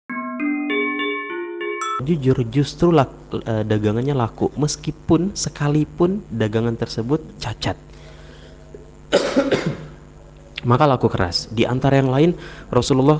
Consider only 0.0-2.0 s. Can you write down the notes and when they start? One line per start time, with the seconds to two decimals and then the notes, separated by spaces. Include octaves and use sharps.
0.10 B3
0.40 D4
0.70 G#4
0.99 G#4
1.30 F4
1.61 G#4
1.81 E6